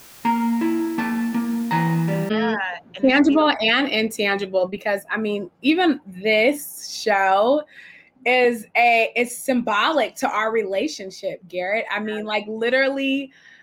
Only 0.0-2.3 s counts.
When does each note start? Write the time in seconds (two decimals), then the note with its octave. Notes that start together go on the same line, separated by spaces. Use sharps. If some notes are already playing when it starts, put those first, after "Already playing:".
0.25 A#3 A#5
0.61 E4
0.98 A#3 A5
1.34 A#3
1.71 E3 A#5
2.08 G3